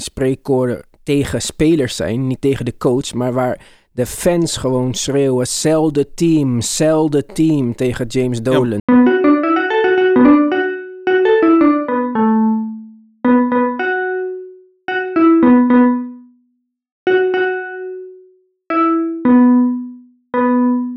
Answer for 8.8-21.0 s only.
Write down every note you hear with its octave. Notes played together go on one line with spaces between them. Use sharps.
B3
F#4
D4
E4
F#4
A4
F#4
F#4
B3
D4
F#4
F#4
A4
E4
D4
B3
A3
B3
B3
F#4
F#4
E4
B3
B3
F#4
F#4
E4
B3
B3